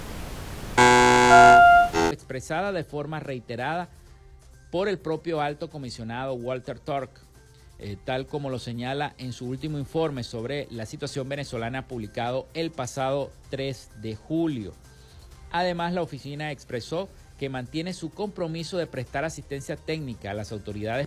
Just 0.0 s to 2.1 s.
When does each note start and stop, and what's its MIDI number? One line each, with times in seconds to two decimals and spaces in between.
0.78 1.55 47
1.30 1.82 77
1.94 2.08 40